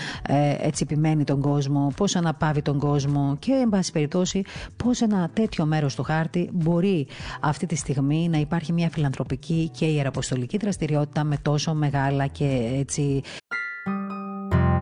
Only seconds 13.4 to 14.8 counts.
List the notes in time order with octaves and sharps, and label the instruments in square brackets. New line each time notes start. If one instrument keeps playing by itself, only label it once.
[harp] F6 A6 B6 C7
G3 D#6
D#6
F2 C3